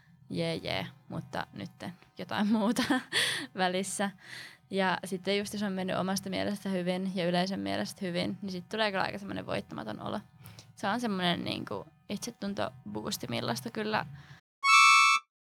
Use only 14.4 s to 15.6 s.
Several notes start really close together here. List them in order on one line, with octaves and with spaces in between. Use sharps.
C#6 E6 D6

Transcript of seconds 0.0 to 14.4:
jee jee, mutta nyt jotain muuta välissä. Ja sitten just jos on mennyt omasta mielestä hyvin ja yleisön mielestä hyvin, niin sitten tulee kyllä aika semmoinen voittamaton olo. Se on semmoinen niin kuin itsetunto-boosti, millaista kyllä